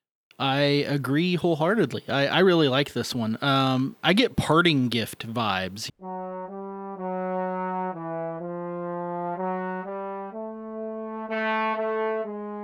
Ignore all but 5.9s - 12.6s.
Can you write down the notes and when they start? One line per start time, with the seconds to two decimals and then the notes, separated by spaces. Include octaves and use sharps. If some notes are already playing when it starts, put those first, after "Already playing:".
6.01 F#3
6.48 G3
6.96 F#3
7.92 E3
8.40 F3
9.37 F#3
9.84 G3
10.32 A3
11.28 A3
11.76 A3
12.24 G#3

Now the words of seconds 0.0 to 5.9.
I agree wholeheartedly. I, I really like this one. Um, I get parting gift vibes.